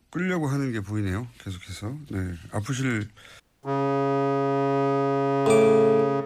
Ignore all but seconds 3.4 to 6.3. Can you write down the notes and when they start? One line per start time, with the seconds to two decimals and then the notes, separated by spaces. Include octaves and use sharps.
3.66 C#3
5.46 A2 D6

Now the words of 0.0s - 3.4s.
끌려고 하는 게 보이네요. 계속해서. 네. 아프실